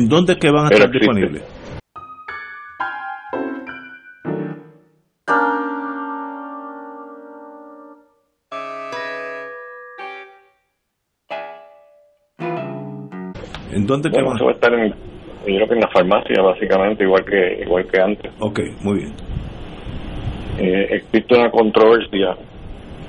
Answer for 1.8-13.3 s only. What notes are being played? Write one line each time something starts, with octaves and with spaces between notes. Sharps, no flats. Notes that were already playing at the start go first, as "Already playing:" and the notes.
D#6
D6 F#6 G#6 A6 C#7
G5 G#5 C6 F6 G6 G#6
C4 C#4 E4 F#4 A4 C5
F#6 G6 D7
D#3 E3 F#3 A3 D4
A#3 C#4 D4 G5
C#3 D#4 E5 D6
B4 G#6 A#6
C#4 G4
D5 E5 G#5
D#2 E3 F4 B4
G2 C#3 E5
F#2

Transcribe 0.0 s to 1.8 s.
¿En dónde que van a estar disponibles?